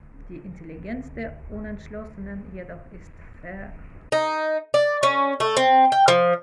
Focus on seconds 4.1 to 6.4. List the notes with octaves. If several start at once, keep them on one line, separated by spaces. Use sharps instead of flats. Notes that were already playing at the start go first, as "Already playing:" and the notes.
D#4
D5
C#4
A3
C4
G5
F3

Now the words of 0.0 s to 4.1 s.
die Intelligenz der Unentschlossenen jedoch ist ver